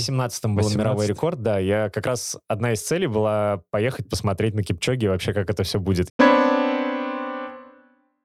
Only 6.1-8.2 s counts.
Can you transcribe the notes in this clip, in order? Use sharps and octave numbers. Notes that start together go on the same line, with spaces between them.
B3 C4 D4 C#5 B5 G#6